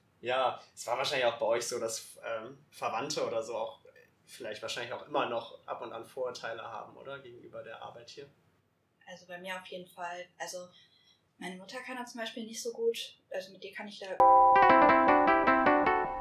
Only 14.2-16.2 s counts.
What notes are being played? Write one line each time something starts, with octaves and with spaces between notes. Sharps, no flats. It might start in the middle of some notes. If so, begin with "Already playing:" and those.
Already playing: E4 G4 C5 G5 B5
G4
F#4
C4 E4
D4
C4 E4
D4 F#4
E4 G4
C4 E4
D4 F#4
F#4 A4